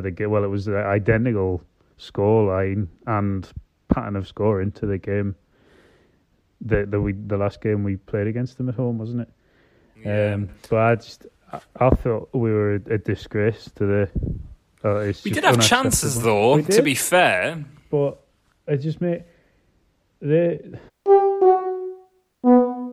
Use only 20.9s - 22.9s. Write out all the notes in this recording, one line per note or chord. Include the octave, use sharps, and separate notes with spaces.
G4
F#4
B3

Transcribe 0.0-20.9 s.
To the game. Well, it was the identical scoreline and pattern of scoring to the game. The the we the last game we played against them at home, wasn't it? Yeah. Um, but I just I, I thought we were a, a disgrace to the. Uh, we did have chances, though, to be fair. But it just made they